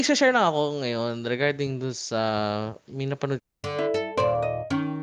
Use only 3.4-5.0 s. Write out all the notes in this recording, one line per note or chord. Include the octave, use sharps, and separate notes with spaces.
D3
E4
A4
D#2 A#2 C5 D5
D#5
D#3 C#4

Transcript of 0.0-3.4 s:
i-share lang ako ngayon regarding dun sa may napanood